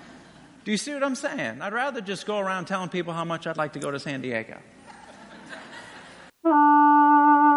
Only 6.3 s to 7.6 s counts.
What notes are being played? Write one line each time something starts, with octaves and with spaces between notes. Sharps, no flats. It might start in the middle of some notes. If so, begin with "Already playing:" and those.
E4
D4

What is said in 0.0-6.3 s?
Do you see what I'm saying? I'd rather just go around telling people how much I'd like to go to San Diego.